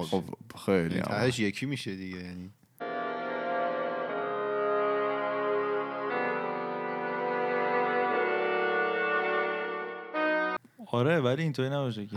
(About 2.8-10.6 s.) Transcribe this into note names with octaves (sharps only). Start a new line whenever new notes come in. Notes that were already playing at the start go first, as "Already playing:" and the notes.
Already playing: E2 C3 F3 A#3 D4
C#3 F3 G#3
F2 D3 G3 B3
A2 F#3 A#3 D4 F#4
F#3 B3 D#4